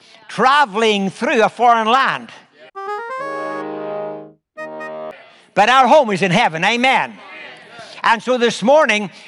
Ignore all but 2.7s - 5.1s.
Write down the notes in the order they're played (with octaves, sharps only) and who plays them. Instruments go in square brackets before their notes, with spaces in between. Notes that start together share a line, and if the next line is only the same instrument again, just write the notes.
[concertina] G4
G#4
A#4
C5
[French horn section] D#2 D#3 G#3 [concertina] C#5
[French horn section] D#2 D#3 A#3 D#4 [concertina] D#5
[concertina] D#5